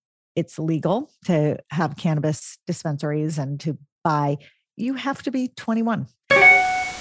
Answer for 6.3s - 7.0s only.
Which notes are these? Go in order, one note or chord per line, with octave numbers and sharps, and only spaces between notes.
C#5
G4
F#5